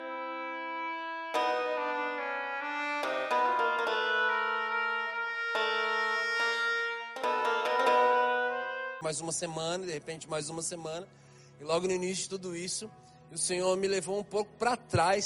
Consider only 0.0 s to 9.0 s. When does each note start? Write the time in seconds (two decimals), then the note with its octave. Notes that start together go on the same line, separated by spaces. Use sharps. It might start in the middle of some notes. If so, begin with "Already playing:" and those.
Already playing: C4 E4
1.34 B2 B3 D#4
1.77 D4
2.19 C#4
2.61 D4
3.03 C3 C4 D#4
3.31 B2 B3
3.45 F4
3.59 A#3
3.79 A#3
3.87 A3 B4
4.29 A#4
4.71 A#4
5.13 A#4
5.55 A3
6.40 A#3
7.16 C4
7.23 B2 B3 A4
7.45 A#3
7.65 B2 B3 A#4
7.79 C4
7.86 B2 B3
8.08 B4
8.49 C5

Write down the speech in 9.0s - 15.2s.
mais uma semana, de repente mais uma semana, e logo no início de tudo isso, o Senhor me levou um pouco para trás,